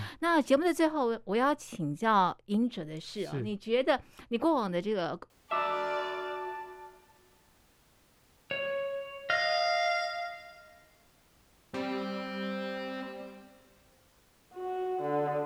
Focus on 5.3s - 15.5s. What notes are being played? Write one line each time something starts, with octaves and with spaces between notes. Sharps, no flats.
F#4 D5 E5 A5 D6 E6 E7
C#5
D#5 F5 F6
G3 C4 C5
F#4
D3